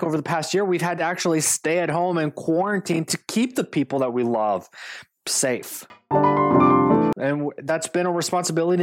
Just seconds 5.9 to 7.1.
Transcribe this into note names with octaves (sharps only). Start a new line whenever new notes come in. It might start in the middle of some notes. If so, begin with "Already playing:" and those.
D3 G3 D4 A5
B5
C6
F2 C3 G3 D4 C6
D6
C6
E3 A3 D4